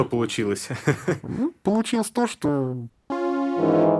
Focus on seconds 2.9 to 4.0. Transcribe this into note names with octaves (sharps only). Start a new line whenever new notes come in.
C#4 F4
G#2 D#3 E3